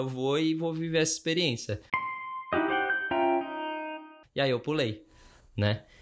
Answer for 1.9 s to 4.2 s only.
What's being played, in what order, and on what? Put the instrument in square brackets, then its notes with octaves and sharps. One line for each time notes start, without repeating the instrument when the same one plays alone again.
[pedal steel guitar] C6
D#4 E4 F#4 G4 D#5
G4 C5 F#5 G5
G6
C#4 F4 E5 G5 A#5
D#4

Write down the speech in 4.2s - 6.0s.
E aí eu pulei, né?